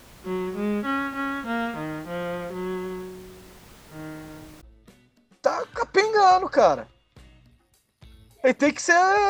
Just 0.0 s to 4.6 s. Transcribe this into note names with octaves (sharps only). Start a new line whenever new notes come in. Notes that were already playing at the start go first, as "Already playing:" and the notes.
F#3
G#3
C#4
C#4
A#3
D#3
F3
F#3
D#3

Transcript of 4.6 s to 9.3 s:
tá capengando, cara. Ele tem que ser.